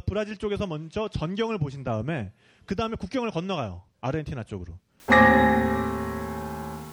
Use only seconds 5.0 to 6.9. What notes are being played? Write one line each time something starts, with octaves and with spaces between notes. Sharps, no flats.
D#2 A2 C4 G#5 D6 A#6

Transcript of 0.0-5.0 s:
브라질 쪽에서 먼저 전경을 보신 다음에 그 다음에 국경을 건너가요. 아르헨티나 쪽으로.